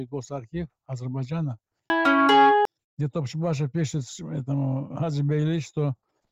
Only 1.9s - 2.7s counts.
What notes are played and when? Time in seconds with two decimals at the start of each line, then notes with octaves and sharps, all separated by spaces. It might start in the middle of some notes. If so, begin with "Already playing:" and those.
Already playing: E4 G#5
2.05 C#4
2.29 G#4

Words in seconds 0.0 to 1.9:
и госархив Азербайджана,